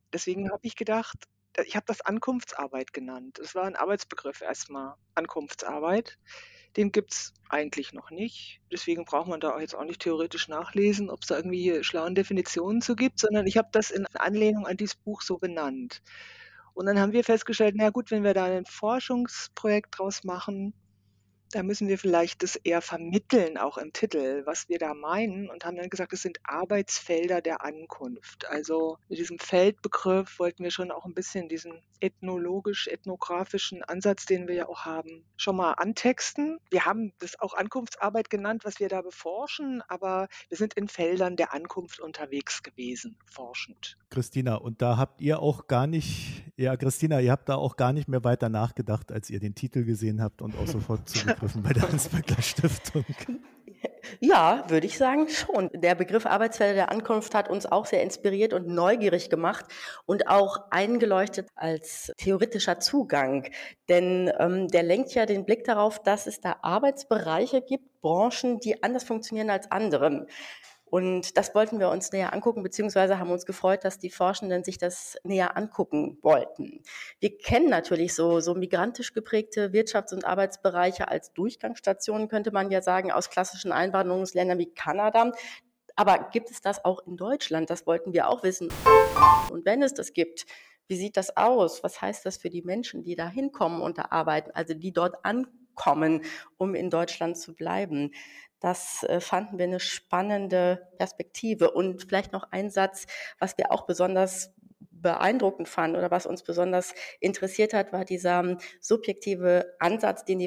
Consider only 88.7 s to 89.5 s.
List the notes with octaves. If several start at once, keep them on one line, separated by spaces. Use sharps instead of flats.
A4 C5
D6
A5 C6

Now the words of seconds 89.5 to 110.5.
Und wenn es das gibt, wie sieht das aus? Was heißt das für die Menschen, die da hinkommen und da arbeiten, also die dort ankommen, um in Deutschland zu bleiben? Das äh, fanden wir eine spannende Perspektive. Und vielleicht noch ein Satz, was wir auch besonders beeindruckend fand oder was uns besonders interessiert hat, war dieser ähm, subjektive Ansatz, den die